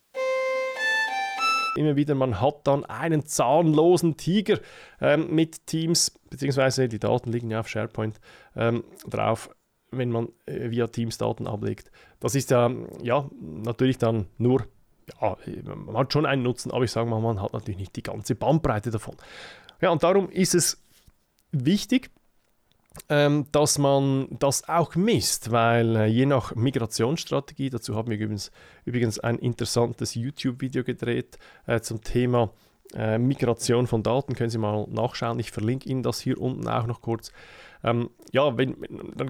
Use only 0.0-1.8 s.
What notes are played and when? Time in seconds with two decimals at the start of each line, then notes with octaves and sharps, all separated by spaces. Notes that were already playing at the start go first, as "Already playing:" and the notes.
0.15 C5
0.77 A5
1.09 G5
1.40 E6